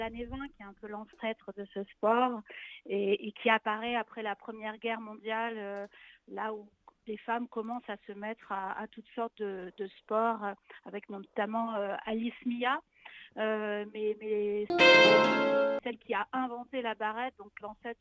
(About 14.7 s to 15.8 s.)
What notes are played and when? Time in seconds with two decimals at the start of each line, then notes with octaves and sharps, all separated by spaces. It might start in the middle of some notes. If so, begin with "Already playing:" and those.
Already playing: F4
14.79 D#4 C5
14.94 A3
15.05 G#3 A3
15.24 C#4